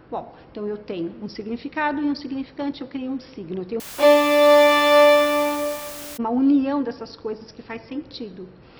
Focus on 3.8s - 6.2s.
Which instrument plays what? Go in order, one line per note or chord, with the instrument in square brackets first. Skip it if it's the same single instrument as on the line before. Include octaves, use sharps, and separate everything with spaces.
[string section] D4 [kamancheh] D5